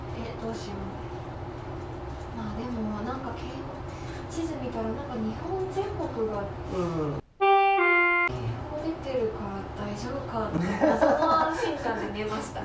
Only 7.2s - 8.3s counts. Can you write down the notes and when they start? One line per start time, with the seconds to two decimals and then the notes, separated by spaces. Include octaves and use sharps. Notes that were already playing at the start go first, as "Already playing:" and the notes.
7.41 G4
7.78 F4